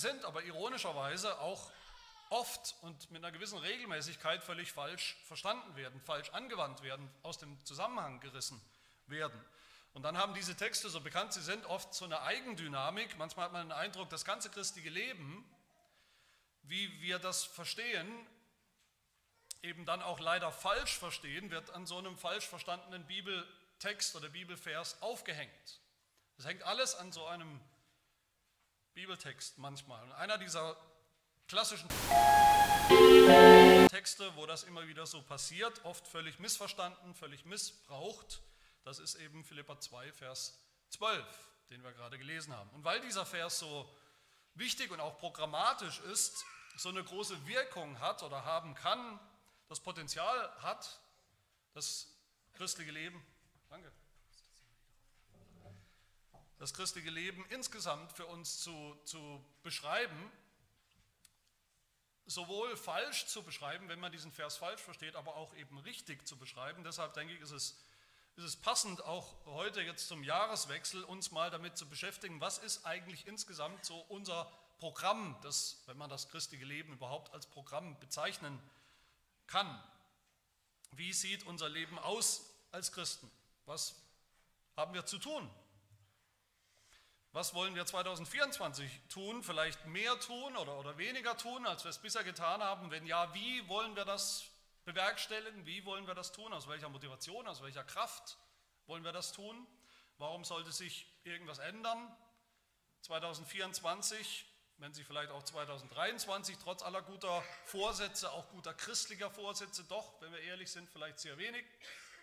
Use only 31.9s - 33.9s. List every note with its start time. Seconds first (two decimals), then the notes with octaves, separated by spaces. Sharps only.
32.11 F5 G#5
32.91 C4 F#4 A4
33.27 F#3 A4 C#5 F5